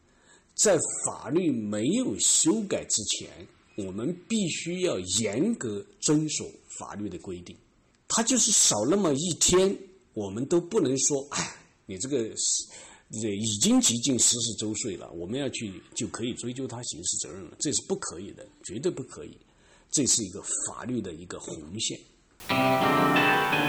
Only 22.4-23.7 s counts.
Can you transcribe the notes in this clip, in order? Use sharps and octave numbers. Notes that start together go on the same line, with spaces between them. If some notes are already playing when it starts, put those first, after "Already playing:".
C3 G3
F2 D3 F#3 G#3 A#3 C4
G#4 A#4 B4 C#5 G5 A5
D#2 D3 G#5